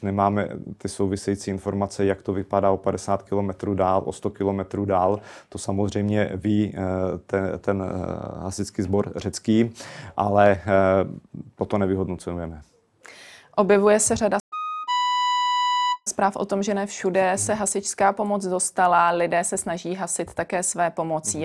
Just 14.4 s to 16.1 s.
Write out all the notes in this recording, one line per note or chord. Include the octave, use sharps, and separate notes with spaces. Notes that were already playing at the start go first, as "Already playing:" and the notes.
D#6
B5